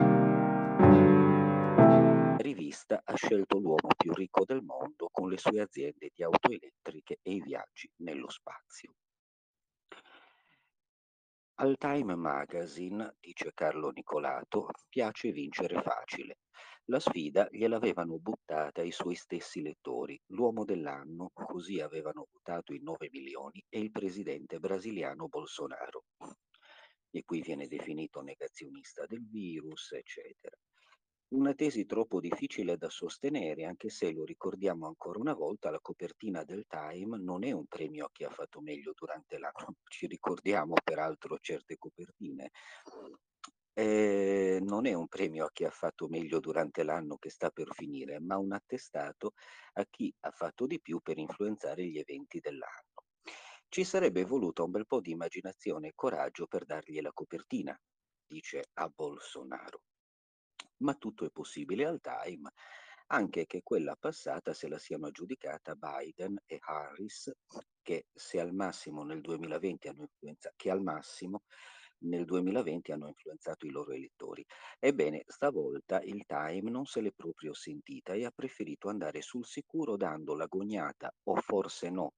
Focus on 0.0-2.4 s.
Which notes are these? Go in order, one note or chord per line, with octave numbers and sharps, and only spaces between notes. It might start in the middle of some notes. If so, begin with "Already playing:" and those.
Already playing: C3 D#3 G3 A#3
G2 D3 F#3
C3 E3 A3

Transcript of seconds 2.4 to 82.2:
rivista ha scelto l'uomo più ricco del mondo con le sue aziende di auto elettriche e i viaggi nello spazio. Al Time Magazine, dice Carlo Nicolato, piace vincere facile. La sfida gliel'avevano buttata i suoi stessi lettori. L'uomo dell'anno, così avevano votato in 9 milioni, e il presidente brasiliano Bolsonaro. E qui viene definito negazionista del virus, eccetera. Una tesi troppo difficile da sostenere, anche se lo ricordiamo ancora una volta, la copertina del Time non è un premio a chi ha fatto meglio durante l'anno. Ci ricordiamo peraltro certe copertine. Eh, non è un premio a chi ha fatto meglio durante l'anno che sta per finire, ma un attestato a chi ha fatto di più per influenzare gli eventi dell'anno. Ci sarebbe voluto un bel po' di immaginazione e coraggio per dargli la copertina, dice a Bolsonaro ma tutto è possibile al Time, anche che quella passata se la siano aggiudicata Biden e Harris, che se al massimo nel 2020 hanno influenzato, che al massimo nel 2020 hanno influenzato i loro elettori. Ebbene, stavolta il Time non se l'è proprio sentita e ha preferito andare sul sicuro dando la gognata, o forse no,